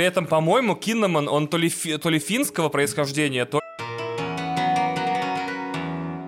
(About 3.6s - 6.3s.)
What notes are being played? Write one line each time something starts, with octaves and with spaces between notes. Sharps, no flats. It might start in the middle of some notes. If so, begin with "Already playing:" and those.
Already playing: E5
A#2 A#4
E4
E2 C#4
B3
F#3 B3
A#3
F#3 B3
A#3
B3
C#4
F#3 A#4
B4
E2